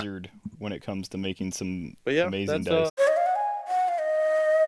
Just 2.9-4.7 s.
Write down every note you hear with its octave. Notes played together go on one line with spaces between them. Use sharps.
C#5
D#5
F5
F#5
G#5
F#5
F5
D#5